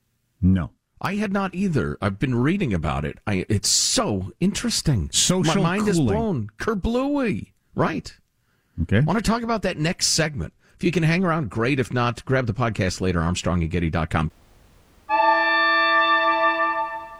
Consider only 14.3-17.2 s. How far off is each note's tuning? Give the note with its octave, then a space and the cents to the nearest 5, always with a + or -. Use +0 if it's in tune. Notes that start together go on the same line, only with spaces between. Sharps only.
E4 +0 A5 +20 D6 +0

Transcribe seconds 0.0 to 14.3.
No. I had not either. I've been reading about it. I, it's so interesting. Social My mind is blown. Kerblooey. Right. Okay. I want to talk about that next segment. If you can hang around, great. If not, grab the podcast later, armstrongandgetty.com.